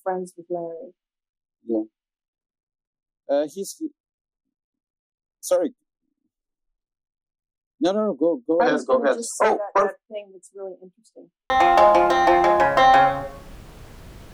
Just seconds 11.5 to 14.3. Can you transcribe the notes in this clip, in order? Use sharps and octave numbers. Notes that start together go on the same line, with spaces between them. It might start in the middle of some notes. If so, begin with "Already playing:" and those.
Already playing: C4
F3
G#3
F3
C4
F3
G#3
C#3
C4
C#3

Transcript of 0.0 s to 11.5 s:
friends with Larry. Yeah. Uh, he's sorry. No, no, no. Go, go ahead. Go ahead. Just say oh, that, that thing that's really interesting.